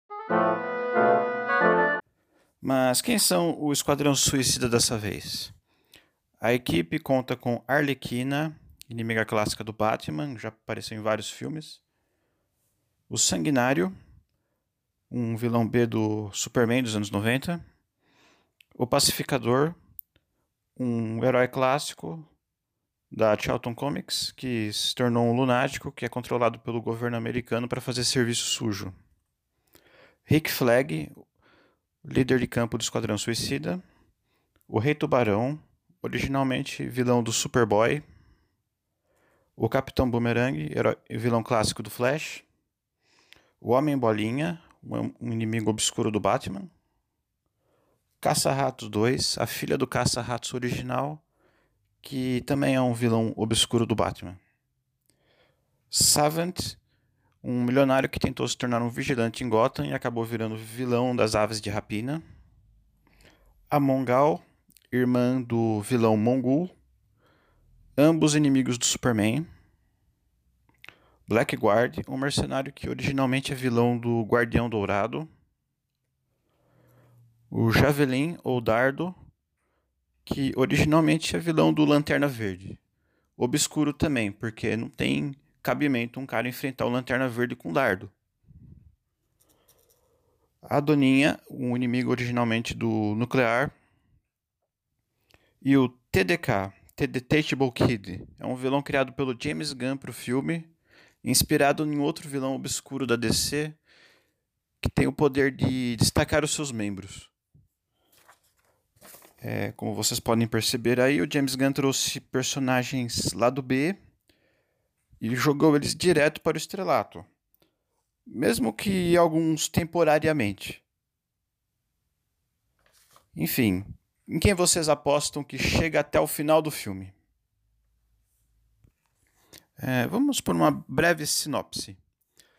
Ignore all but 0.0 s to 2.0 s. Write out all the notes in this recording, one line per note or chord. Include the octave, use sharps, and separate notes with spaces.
G#4
A4
A2 F3 A3 B3 B4
C#2 B2 A3 F4
C#5
F2 F3 A3 D4 D5
D4 D5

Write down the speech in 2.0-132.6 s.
Mas quem são o Esquadrão Suicida dessa vez? A equipe conta com Arlequina, inimiga clássica do Batman, já apareceu em vários filmes. O Sanguinário, um vilão B do Superman dos anos 90. O Pacificador, um herói clássico da Charlton Comics, que se tornou um lunático que é controlado pelo governo americano para fazer serviço sujo. Rick Flag, líder de campo do Esquadrão Suicida. O Rei Tubarão, originalmente vilão do Superboy, o Capitão Boomerang, vilão clássico do Flash, o Homem Bolinha, um inimigo obscuro do Batman, Caça-Ratos 2, a filha do Caça-Ratos original, que também é um vilão obscuro do Batman. Savant, um milionário que tentou se tornar um vigilante em Gotham e acabou virando vilão das aves de rapina. A Mongal, irmã do vilão Mongul, ambos inimigos do Superman. Blackguard, um mercenário que originalmente é vilão do Guardião Dourado. O Javelin, ou Dardo, que originalmente é vilão do Lanterna Verde. Obscuro também, porque não tem cabimento um cara enfrentar o Lanterna Verde com dardo. A Doninha, um inimigo originalmente do Nuclear, e o TDK, The Detachable Kid, é um vilão criado pelo James Gunn para o filme, inspirado em outro vilão obscuro da DC, que tem o poder de destacar os seus membros. É, como vocês podem perceber aí, o James Gunn trouxe personagens lá do B e jogou eles direto para o estrelato, mesmo que alguns temporariamente. Enfim, em quem vocês apostam que chega até o final do filme? É, vamos por uma breve sinopse.